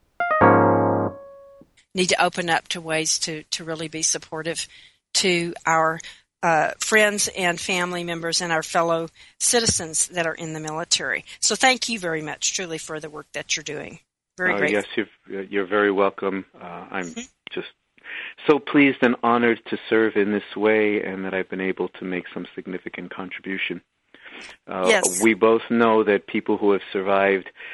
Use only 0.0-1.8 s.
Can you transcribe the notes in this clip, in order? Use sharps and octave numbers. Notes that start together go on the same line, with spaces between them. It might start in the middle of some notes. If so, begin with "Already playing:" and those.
F5
D#5
G#2 F3 A#3 C#4 C#5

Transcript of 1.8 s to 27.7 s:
need to open up to ways to, to really be supportive to our uh, friends and family members and our fellow citizens that are in the military. So thank you very much, truly, for the work that you're doing. Very uh, great. Yes, you're, you're very welcome. Uh, I'm mm-hmm. just so pleased and honored to serve in this way and that I've been able to make some significant contribution. Uh, yes. We both know that people who have survived